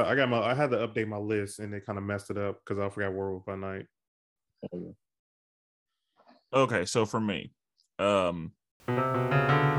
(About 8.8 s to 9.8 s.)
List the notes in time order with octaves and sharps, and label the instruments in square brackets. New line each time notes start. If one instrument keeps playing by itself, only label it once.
[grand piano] B2
C3
B2
C#3
D3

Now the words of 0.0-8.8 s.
I got my. I had to update my list, and they kind of messed it up because I forgot Werewolf by Night. okay. okay, so for me, um,